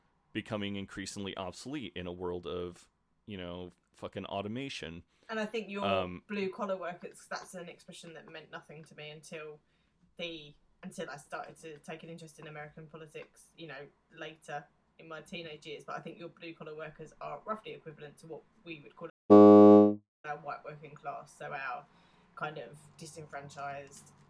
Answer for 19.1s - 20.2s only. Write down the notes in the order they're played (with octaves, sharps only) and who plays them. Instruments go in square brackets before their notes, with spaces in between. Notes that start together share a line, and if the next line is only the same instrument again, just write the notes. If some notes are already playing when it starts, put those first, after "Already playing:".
[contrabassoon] G#2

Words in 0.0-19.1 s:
becoming increasingly obsolete in a world of, you know, fucking automation. And I think your Um, blue collar workers that's an expression that meant nothing to me until the until I started to take an interest in American politics, you know, later in my teenage years. But I think your blue collar workers are roughly equivalent to what we would call